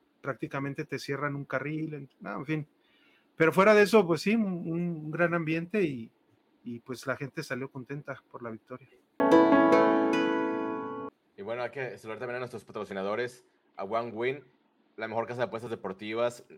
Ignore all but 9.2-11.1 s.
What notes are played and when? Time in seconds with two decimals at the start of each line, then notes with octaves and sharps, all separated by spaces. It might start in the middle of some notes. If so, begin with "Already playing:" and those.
Already playing: A3 B3 C#4
9.31 B3 E4
9.52 C#4
9.72 A3 B3
10.13 B4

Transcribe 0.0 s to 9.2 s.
prácticamente te cierran un carril, en fin. Pero fuera de eso, pues sí, un, gran ambiente y, y pues la gente salió contenta por la victoria.